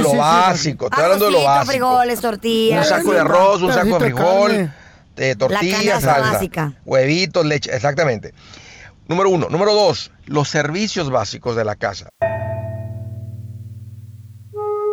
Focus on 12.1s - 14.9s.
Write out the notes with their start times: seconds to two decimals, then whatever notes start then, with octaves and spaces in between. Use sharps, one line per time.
12.22 G2 A#2 E5 A5
14.54 G#4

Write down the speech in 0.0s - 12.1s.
Lo Sí, sí, sí. básico. Estoy hablando de lo básico. frijoles, tortillas. Un saco de arroz, un saco de frijol, eh, tortillas, salsa, básica. huevitos, leche, exactamente. Número uno. Número dos, los servicios básicos de la casa.